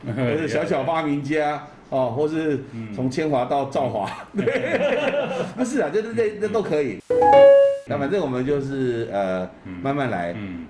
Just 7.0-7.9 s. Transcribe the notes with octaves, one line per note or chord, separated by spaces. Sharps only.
B4
G#5
C#5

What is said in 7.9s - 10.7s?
那反正我们就是呃慢慢来，嗯。